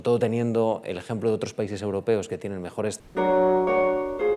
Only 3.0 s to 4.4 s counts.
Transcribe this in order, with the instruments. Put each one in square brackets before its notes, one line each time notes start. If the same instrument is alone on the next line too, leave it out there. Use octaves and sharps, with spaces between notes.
[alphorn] F#3 [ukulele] D4 F#4 A#4 C#5
[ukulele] D4 F#4 A#4 C#5
F4 G#4 C5